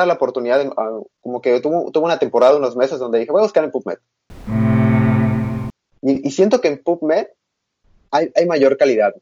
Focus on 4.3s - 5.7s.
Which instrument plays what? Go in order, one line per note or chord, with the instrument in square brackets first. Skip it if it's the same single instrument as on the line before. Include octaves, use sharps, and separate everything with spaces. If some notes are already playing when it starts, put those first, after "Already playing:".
[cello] A2 C3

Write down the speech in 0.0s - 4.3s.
dar la oportunidad, de, como que tuvo, tuvo una temporada, unos meses, donde dije, voy a buscar en PubMed.